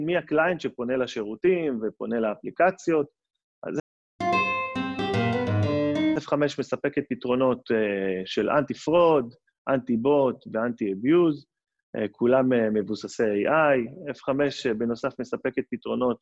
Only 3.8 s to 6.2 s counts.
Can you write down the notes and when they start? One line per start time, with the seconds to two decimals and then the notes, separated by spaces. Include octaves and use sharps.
4.20 F4
4.32 C5
4.75 C4
4.99 G4
5.14 A#2
5.33 B3
5.47 G#2
5.63 D3
5.95 D#4